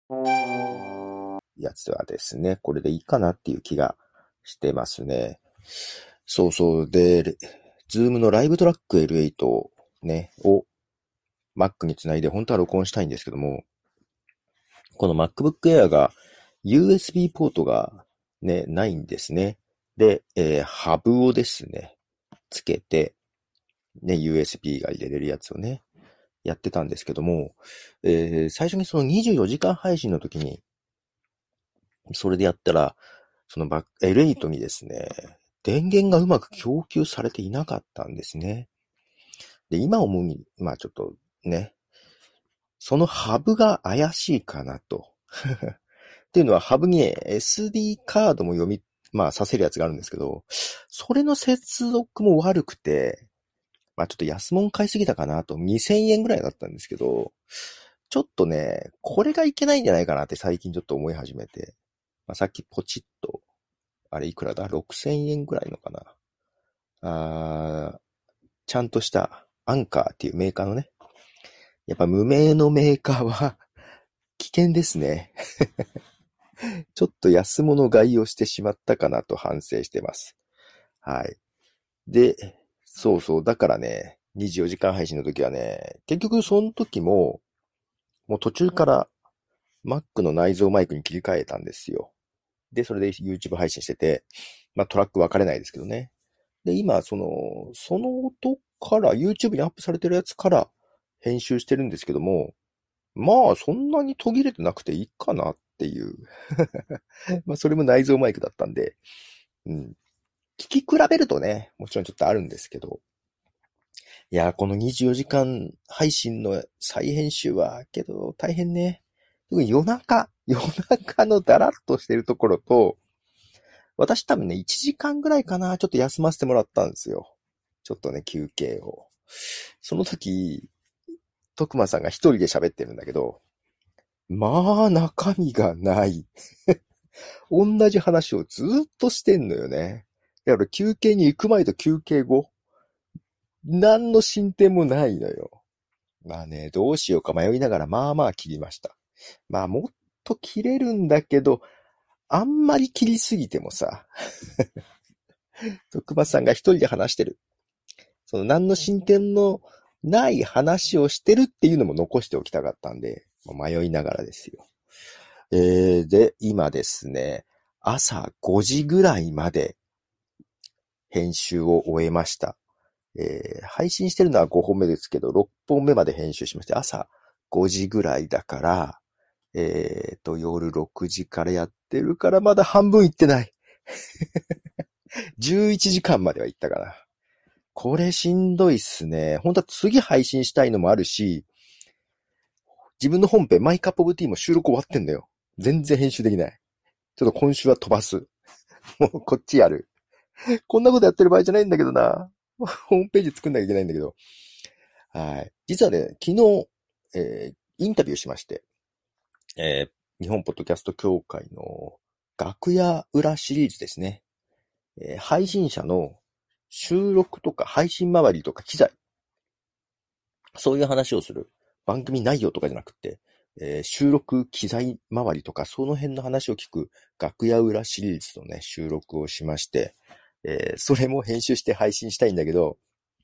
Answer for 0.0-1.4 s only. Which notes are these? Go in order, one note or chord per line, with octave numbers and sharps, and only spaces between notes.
C3
G5
B2
G2